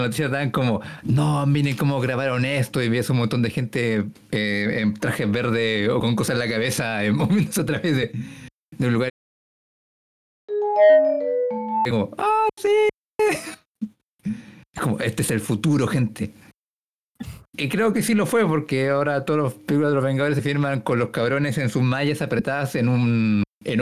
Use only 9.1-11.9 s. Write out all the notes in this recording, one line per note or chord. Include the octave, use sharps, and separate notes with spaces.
G#4
G#5
D#5
C#4
D5
B4
A3
A5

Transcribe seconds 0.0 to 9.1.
noticias daban como, no, miren cómo grabaron esto y ves un montón de gente eh, en trajes verde o con cosas en la cabeza eh, moviéndose a través de, un lugar